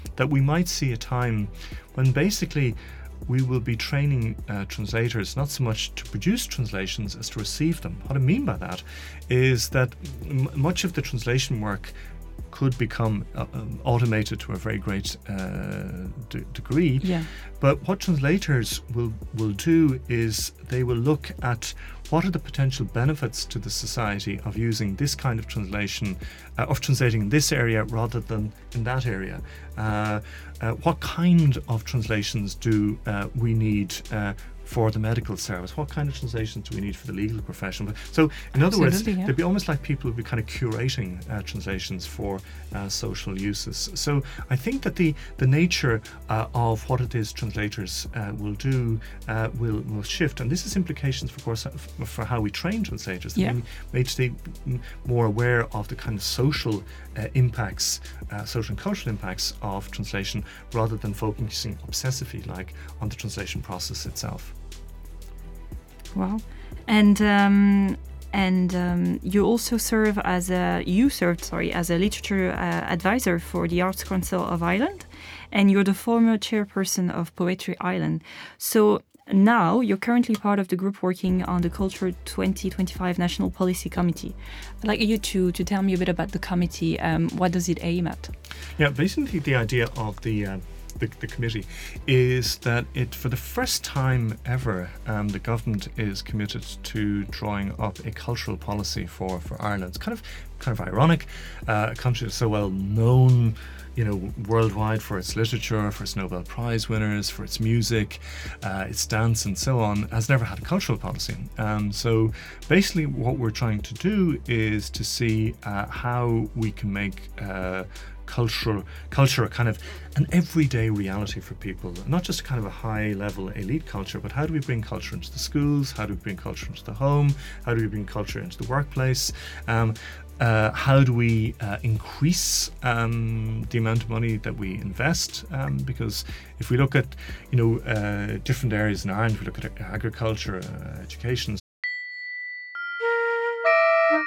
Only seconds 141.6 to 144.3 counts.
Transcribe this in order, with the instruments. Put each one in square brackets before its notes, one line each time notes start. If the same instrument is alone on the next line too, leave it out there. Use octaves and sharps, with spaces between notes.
[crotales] B6
F6
[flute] A#4
[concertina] E5 [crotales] D6 A#6 D7
[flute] D#4